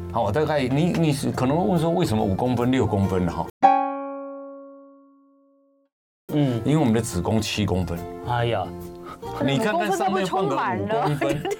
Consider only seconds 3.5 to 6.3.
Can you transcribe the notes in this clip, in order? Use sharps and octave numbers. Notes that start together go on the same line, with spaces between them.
C#4 G5 G#5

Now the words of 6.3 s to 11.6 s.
嗯，因为我们的子宫七公分。哎呀，你看看上面放个五公分，